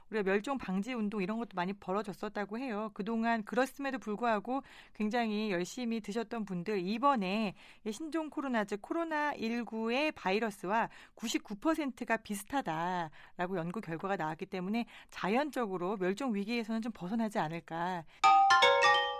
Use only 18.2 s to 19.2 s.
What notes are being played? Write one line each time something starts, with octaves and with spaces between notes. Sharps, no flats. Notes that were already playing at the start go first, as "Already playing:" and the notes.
G5 A5 D#6
C6 F6 A6
B4 C#5 A#5 C#7
G#5 D6 A#6 E7
G7